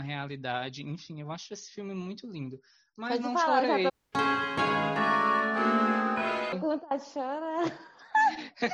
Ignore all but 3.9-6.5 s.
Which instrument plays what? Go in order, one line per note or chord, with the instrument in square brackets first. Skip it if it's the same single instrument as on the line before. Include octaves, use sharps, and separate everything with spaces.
[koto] C#4 C5 [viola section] G#4
[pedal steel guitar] D#3 G#3 B4 [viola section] G#4 [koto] C#5 F5 G#5
[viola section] G#3 G#5 [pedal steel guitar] A3 [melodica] F#4 D5 A#5 [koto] E5
[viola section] A#3 D4 F#4 [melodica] C4 G#4
[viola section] F4 F#4 E5 [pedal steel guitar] B4 D#5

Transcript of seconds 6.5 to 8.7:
tô com vontade de chorar.